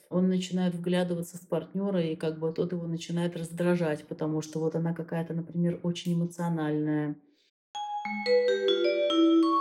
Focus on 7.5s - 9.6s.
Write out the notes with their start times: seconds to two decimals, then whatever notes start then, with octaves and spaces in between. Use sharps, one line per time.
7.75 G#5
8.05 G#3
8.26 B4
8.48 G4
8.68 F4
8.84 D5
9.10 E4
9.43 C#6